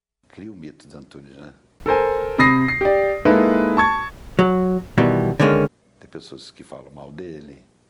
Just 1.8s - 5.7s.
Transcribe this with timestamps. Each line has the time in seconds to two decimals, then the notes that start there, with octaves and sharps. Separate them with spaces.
1.86 A4 A#4 C5 G#5
2.38 C3 B5 D#6 A#6 C7
2.68 C7
2.81 G4 D5
3.25 G#3 A#3 D#4 E4 A4 B4
3.77 A5 C#6 G#6
4.39 F#3
4.98 B2 D#3 E3 G3
5.40 D3 D#3 G#3 A#3 C#4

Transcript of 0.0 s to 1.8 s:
Cria o mito de Antunes, né?